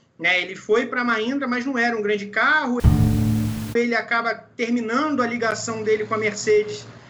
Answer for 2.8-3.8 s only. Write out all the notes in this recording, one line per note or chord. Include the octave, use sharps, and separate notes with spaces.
A2 D3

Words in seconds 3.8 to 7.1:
Ele acaba terminando a ligação dele com a Mercedes